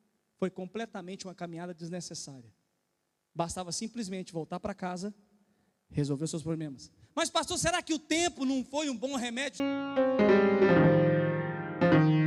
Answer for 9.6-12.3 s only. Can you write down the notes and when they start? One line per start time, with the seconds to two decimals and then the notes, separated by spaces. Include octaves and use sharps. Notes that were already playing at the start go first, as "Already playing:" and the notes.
Already playing: C#4
9.96 C4
10.19 G#3
10.29 G3
10.62 G3
10.69 F3
10.76 D#3
10.83 F3
11.81 F3
11.92 D#3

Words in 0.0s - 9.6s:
foi completamente uma caminhada desnecessária. Bastava simplesmente voltar para casa, resolver os seus problemas. Mas, pastor, será que o tempo não foi um bom remédio?